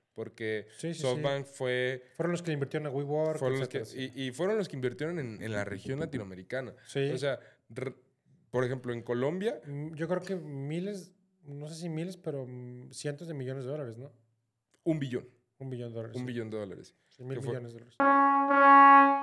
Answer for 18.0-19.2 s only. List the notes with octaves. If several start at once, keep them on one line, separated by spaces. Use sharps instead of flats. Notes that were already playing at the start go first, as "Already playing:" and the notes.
Already playing: C#4
C#4